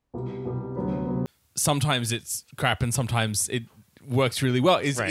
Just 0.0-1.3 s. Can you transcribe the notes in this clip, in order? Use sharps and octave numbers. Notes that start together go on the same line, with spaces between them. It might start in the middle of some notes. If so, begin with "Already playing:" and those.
C2 B2 G3
C2 B2 G3
D2 C3 F#3 B3
C3 F#3 B3